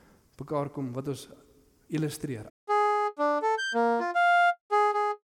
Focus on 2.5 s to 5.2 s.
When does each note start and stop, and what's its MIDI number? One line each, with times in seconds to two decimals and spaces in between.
2.69 3.07 68
3.19 3.38 62
3.42 3.55 69
3.58 3.73 91
3.74 4.00 58
4.00 4.11 65
4.15 4.50 77
4.72 4.91 68
4.93 5.11 68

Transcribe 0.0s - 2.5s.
mekaar kom wat ons illustreer.